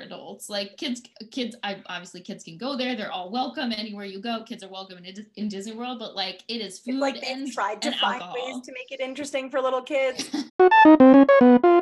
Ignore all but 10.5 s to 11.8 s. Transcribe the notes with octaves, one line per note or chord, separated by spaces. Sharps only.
F#4
A5
D#4
C4
C#4
C#5
B3
F4